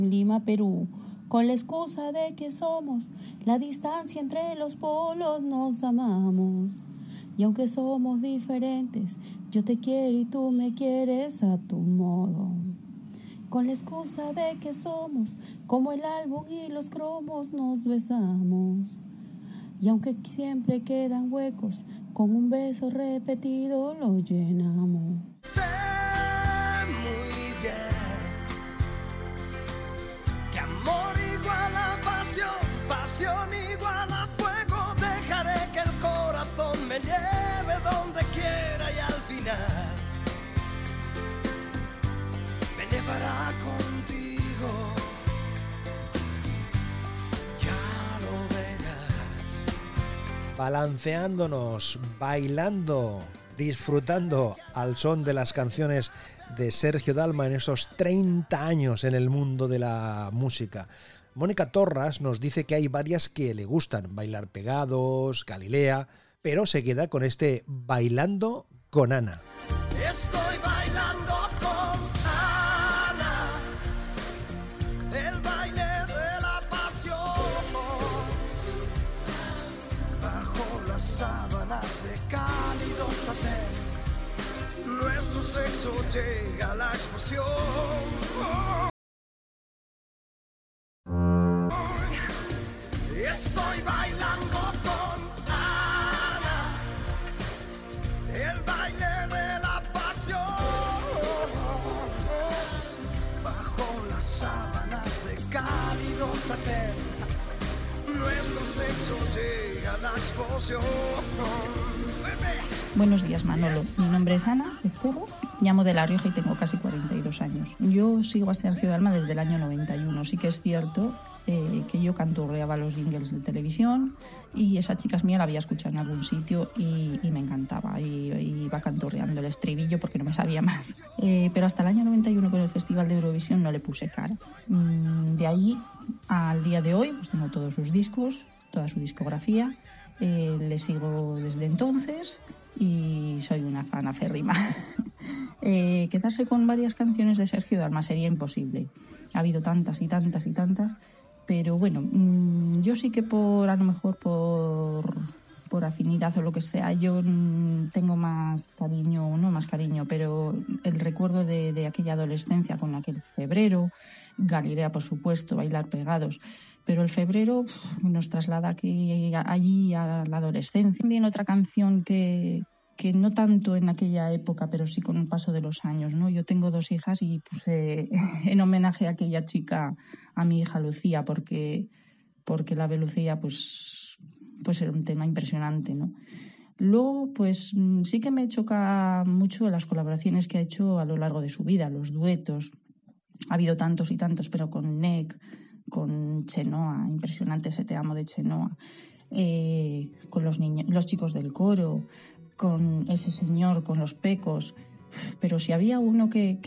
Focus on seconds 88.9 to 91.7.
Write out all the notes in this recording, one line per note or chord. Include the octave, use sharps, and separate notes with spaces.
F2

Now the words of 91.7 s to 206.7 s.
Estoy bailando con Ana, el nuestro sexo llega a la explosión. Buenos días, Manolo. Mi nombre es Ana Ezquerro, llamo de La Rioja y tengo casi 42 años. Yo sigo a Sergio Dalma desde el año 91. Sí que es cierto eh, que yo canturreaba los jingles de televisión y esa chica es mía la había escuchado en algún sitio y, y me encantaba. Y, y iba canturreando el estribillo porque no me sabía más. Eh, pero hasta el año 91 con el Festival de Eurovisión no le puse cara. Mm, de ahí al día de hoy pues tengo todos sus discos, toda su discografía. Eh, le sigo desde entonces y soy una fan aférrima. Eh, quedarse con varias canciones de Sergio Dalma sería imposible. Ha habido tantas y tantas y tantas, pero bueno, mm, yo sí que por, a lo mejor por, por afinidad o lo que sea, yo mm, tengo más cariño, no más cariño, pero el recuerdo de, de aquella adolescencia con aquel febrero, Galilea, por supuesto, bailar pegados. Pero el febrero nos traslada aquí, allí a la adolescencia. También otra canción que, que no tanto en aquella época, pero sí con el paso de los años, ¿no? Yo tengo dos hijas y puse en homenaje a aquella chica a mi hija Lucía, porque, porque la ve Lucía, pues pues era un tema impresionante, ¿no? Luego, pues mm, sí que me choca mucho las colaboraciones que ha hecho a lo largo de su vida, los duetos. Ha habido tantos y tantos, pero con Nick, con Chenoa, impresionante ese te amo de Chenoa, eh, con los niños, los chicos del coro, con ese señor, con los pecos. Pero si había uno que,